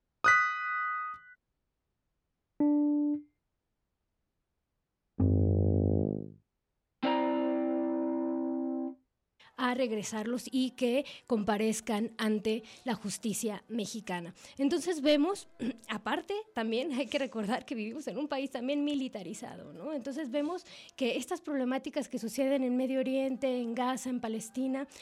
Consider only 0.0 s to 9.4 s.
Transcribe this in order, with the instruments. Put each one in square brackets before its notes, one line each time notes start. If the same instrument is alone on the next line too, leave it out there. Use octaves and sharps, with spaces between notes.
[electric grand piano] D#6 F#6 B6
[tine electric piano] D4
[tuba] G#1 [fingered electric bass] F#2 C4
[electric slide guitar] C4 E4 D5 G#5 A#5